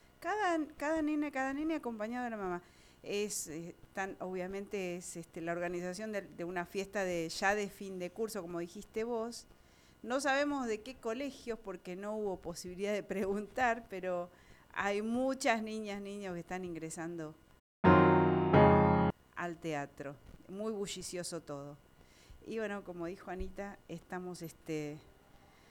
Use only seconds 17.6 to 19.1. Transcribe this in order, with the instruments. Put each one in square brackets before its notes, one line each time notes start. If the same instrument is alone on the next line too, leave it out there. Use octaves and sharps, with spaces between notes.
[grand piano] F#2 D#3 F#3 C4 F4
F2 C#3 F3 G#3 D#4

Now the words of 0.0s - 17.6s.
Cada, cada nena, cada nena acompañado de la mamá. Es eh, tan, obviamente es este, la organización de, de, una fiesta de ya de fin de curso, como dijiste vos. No sabemos de qué colegios porque no hubo posibilidad de preguntar, pero hay muchas niñas, niños que están ingresando